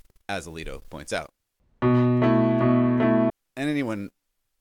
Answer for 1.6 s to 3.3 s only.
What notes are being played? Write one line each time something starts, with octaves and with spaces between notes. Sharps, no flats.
B2
A3 E4
B2
A3 E4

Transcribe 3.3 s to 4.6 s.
And anyone